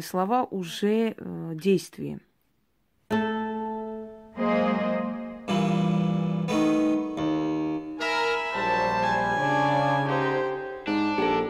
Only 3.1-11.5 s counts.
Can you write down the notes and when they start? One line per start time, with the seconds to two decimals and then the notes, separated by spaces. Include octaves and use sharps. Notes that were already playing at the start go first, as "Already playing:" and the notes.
3.11 A3 A4
4.36 F#3 G#3 A#3 G#4 C5 D#5
5.48 G2 A#2 E3
6.48 D#3 A3 B3
7.18 D#2
8.01 A#4 E5 G#5 B5
8.55 A#1 F#3 G3 C5 A5
9.03 G#5
9.37 C#3 D4 C#5 D5
10.08 D3 D#4 G4 C5
10.87 G#2 D4
11.18 A#1 G4 A4